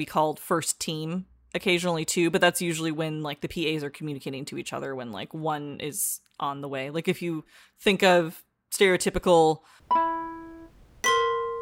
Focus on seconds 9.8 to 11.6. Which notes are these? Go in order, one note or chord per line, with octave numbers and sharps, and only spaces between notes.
E4 B5
A#4 B4 C6 B6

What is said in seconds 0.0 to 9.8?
be called first team occasionally too, but that's usually when like the PAs are communicating to each other when like one is on the way. Like if you think of stereotypical